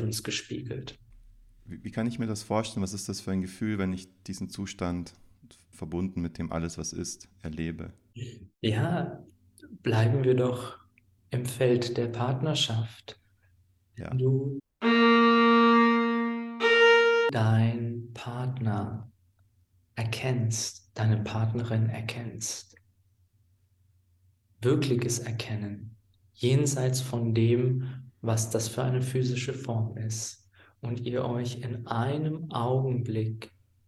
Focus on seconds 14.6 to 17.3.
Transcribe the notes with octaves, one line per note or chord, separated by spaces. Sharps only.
A#3
A#4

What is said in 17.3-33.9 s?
deinen Partner erkennst, deine Partnerin erkennst, wirkliches Erkennen, jenseits von dem, was das für eine physische Form ist, und ihr euch in einem Augenblick